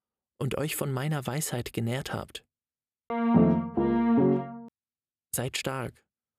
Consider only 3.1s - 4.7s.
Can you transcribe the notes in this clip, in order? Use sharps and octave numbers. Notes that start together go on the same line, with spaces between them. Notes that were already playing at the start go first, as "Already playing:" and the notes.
Already playing: A#3
F2 D#3 A3
C#2 A#3
C#3 F#3